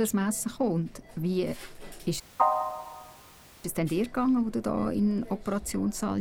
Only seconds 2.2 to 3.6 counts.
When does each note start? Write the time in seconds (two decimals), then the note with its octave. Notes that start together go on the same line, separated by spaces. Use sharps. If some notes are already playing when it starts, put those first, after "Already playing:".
2.40 D#5 F#5 G5 A#5 C6 D#6